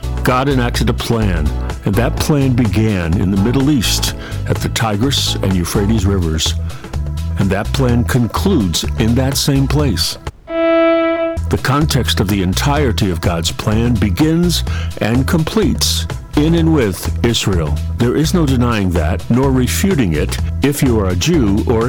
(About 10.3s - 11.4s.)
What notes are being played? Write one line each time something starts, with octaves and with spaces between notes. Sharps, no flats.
E4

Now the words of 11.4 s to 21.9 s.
The context of the entirety of God's plan begins and completes in and with Israel. There is no denying that, nor refuting it, if you are a Jew or a